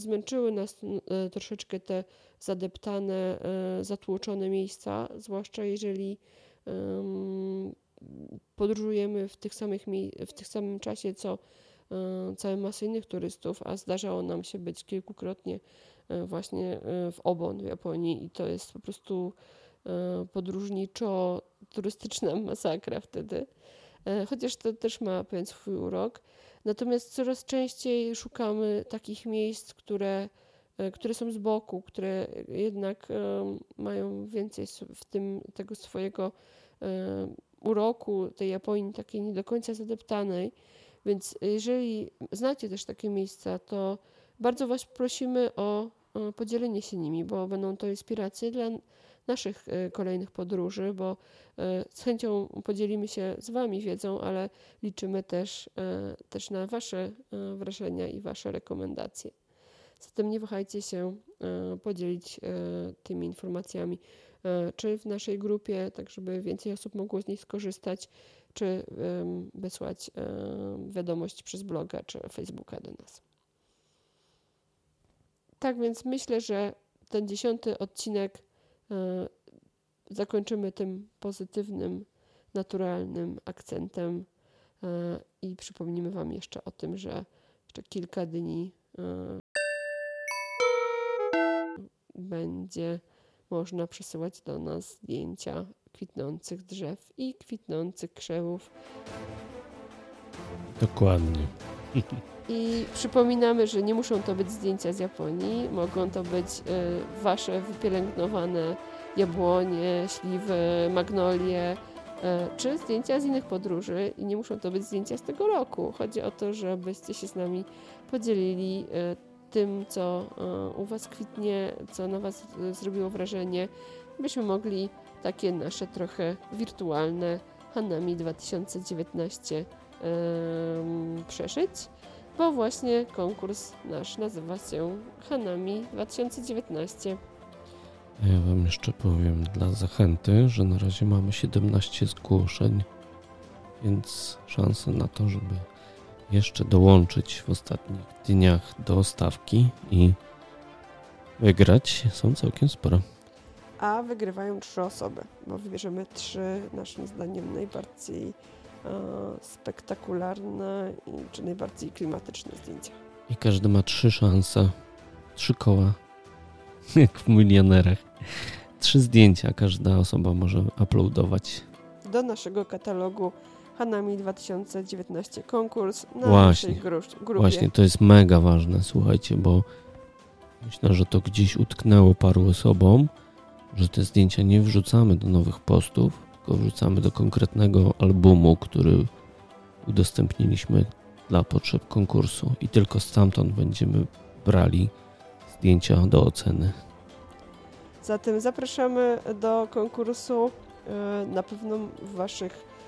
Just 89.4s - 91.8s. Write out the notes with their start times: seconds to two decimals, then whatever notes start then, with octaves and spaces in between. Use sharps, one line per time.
89.55 D5 A6
90.28 B5 C#7
90.60 A#4 B4 E6
91.19 G#4
91.33 E4 E5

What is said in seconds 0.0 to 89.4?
zmęczyły nas troszeczkę te zadeptane, zatłoczone miejsca, zwłaszcza jeżeli podróżujemy w tych samych w tych samym czasie, co E, całej masy innych turystów, a zdarzało nam się być kilkukrotnie e, właśnie e, w Obon w Japonii i to jest po prostu podróżniczo-turystyczna masakra wtedy. Chociaż to też ma pewien swój urok. Natomiast coraz częściej szukamy takich miejsc, które, które są z boku, które jednak mają więcej w tym tego swojego uroku, tej Japonii takiej nie do końca zadeptanej więc jeżeli znacie też takie miejsca, to bardzo Was prosimy o podzielenie się nimi, bo będą to inspiracje dla naszych e, kolejnych podróży, bo e, z chęcią podzielimy się z Wami wiedzą, ale liczymy też, e, też na Wasze wrażenia i Wasze rekomendacje. Zatem nie wahajcie się podzielić tymi informacjami, czy w naszej grupie, tak żeby więcej osób mogło z nich skorzystać, czy wysłać wiadomość przez bloga czy Facebooka do nas. Tak więc myślę, że ten dziesiąty odcinek zakończymy tym pozytywnym, naturalnym akcentem e, i przypomnimy Wam jeszcze o tym, że jeszcze kilka dni e,